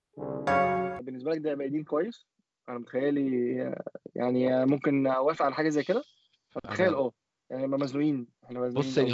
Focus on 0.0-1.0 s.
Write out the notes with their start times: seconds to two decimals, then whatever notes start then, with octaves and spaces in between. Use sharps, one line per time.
0.16 C2 D3 G#4
0.47 C#3 F#3 G3 C#4 C#5 F5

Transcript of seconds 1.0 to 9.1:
بالنسبة لك ده يبقى deal كويس. أنا متخيلي آه، يعني آه، ممكن أوافق على حاجة زي كده. فتخيل آه يعني مزنوقين إحنا مزنوقين بص يعني.